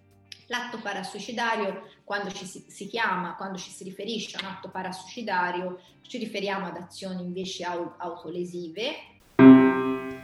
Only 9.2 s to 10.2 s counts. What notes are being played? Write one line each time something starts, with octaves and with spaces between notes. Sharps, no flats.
C3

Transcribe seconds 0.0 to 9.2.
L'atto parasuicidario, quando ci si, si, chiama, quando ci si riferisce a un atto parasuicidario, ci riferiamo ad azioni invece autolesive,